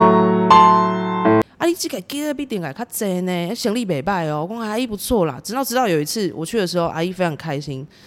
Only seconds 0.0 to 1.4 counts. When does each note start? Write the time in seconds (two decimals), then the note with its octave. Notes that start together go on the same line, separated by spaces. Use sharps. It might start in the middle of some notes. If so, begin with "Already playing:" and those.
Already playing: A2 F#3 A3 A#5 C#6
0.50 A5 C6
1.25 A2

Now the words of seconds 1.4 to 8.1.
阿姨这个给的比点改卡真呢，行李没败哦。”我说阿姨不错啦。直到直到有一次我去的时候，阿姨非常开心，